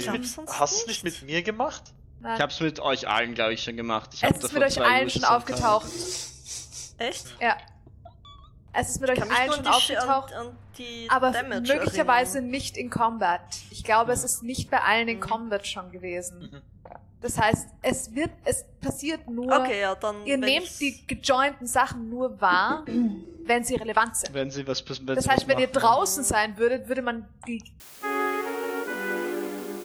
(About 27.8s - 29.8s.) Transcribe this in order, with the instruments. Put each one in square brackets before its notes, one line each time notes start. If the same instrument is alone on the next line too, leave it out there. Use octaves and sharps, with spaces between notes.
[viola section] C#4 F#4 A4 [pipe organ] G#4
[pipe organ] A#4
[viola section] G3 B3 D4 F4 G#4 [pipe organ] B4